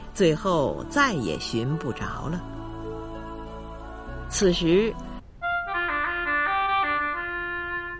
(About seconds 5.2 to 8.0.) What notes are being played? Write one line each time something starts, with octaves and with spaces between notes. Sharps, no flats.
F5
G4
F4
D4
F4
D4
G4
G4
D4
D4
F4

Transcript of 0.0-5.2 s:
最后再也寻不着了。此时，